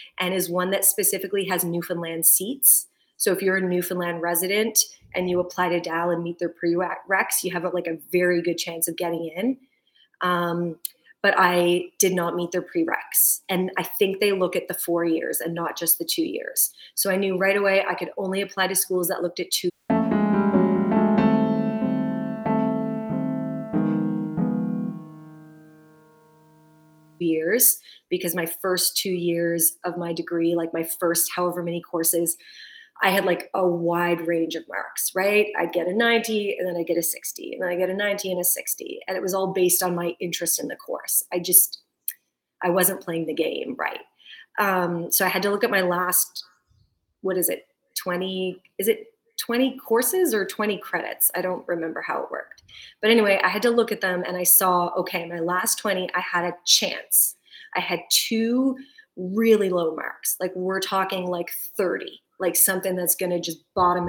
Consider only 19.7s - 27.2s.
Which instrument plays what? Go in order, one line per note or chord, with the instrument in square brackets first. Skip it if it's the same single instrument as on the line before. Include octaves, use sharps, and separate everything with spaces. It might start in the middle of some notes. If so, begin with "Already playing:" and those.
[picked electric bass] F3 A#3 C#4 [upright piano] A3
[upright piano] G#3
G3
[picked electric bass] F3 A#3 C#4 [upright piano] F#3
[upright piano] G3
A3
G#3
[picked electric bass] D#3 G3 C4 [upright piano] A3
[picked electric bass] D#3 G3 C4
[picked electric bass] D#3 G3 C4 [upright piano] A3
[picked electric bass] D#3 G3 C4
[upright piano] D#3 [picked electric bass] F3 G#3 B3
[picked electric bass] F3 G#3 B3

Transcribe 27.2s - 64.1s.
years because my first two years of my degree, like my first however many courses, I had like a wide range of marks, right? I'd get a 90 and then I get a 60 and then I get a 90 and a 60. And it was all based on my interest in the course. I just, I wasn't playing the game right. Um, so I had to look at my last, what is it, 20 is it 20 courses or 20 credits? I don't remember how it worked. But anyway i had to look at them and i saw okay my last 20 i had a chance. I had two really low marks like we're talking like 30 like something that's going to just bottom